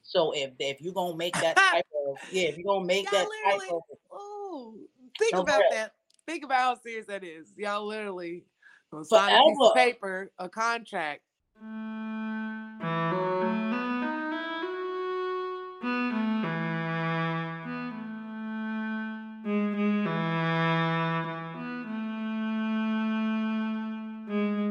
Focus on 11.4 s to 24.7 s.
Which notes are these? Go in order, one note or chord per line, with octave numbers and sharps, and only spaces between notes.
A3
E3
F#3
A3
B3
D#4
E4
F#4
B3
A3
E3
B3
A3
G#3
G#3
E3
E3
B3
A3
G#3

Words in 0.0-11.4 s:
So if if you're gonna make that type of yeah, if you're gonna make that type of oh think no about that. Think about how serious that is. Y'all literally sign a piece of paper, a contract,